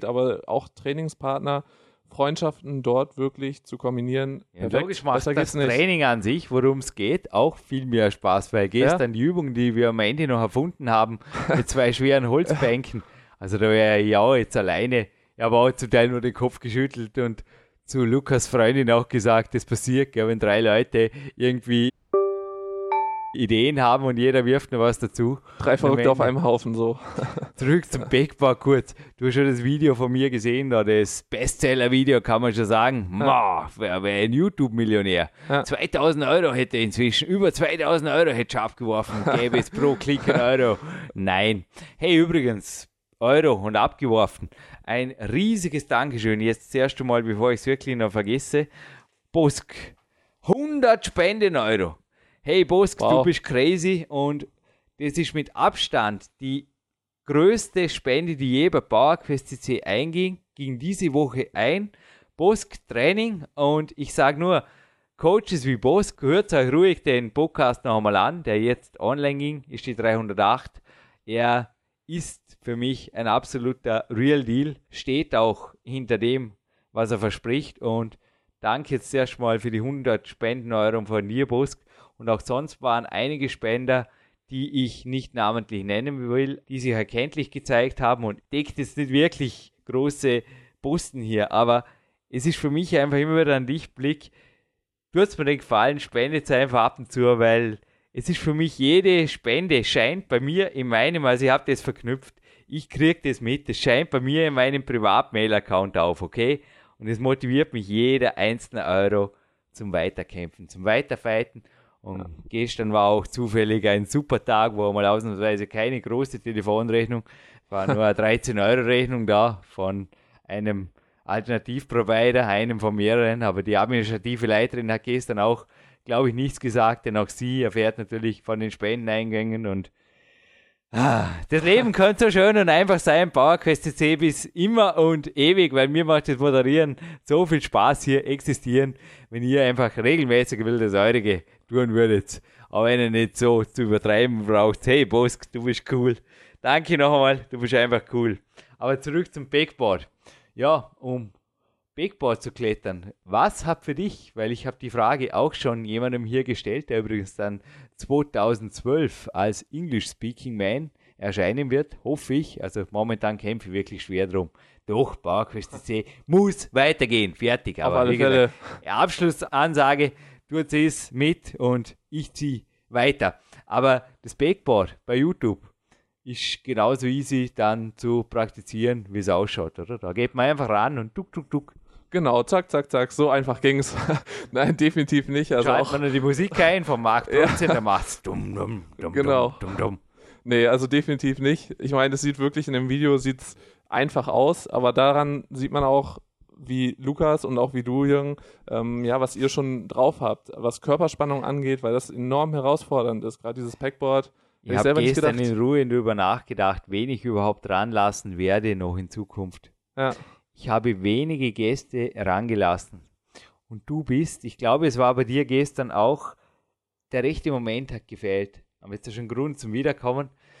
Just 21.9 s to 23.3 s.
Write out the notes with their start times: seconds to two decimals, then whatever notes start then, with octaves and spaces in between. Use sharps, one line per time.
22.13 G4 D5 D6
22.92 A5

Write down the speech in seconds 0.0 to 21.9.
aber auch Trainingspartner, Freundschaften dort wirklich zu kombinieren. Ja, logisch macht das. Training an sich, worum es geht, auch viel mehr Spaß, weil gestern die Übung, die wir am Ende noch erfunden haben, mit zwei schweren Holzbänken, also da wäre ich auch jetzt alleine, ich habe auch zum Teil nur den Kopf geschüttelt und zu Lukas Freundin auch gesagt, das passiert, gell, wenn drei Leute irgendwie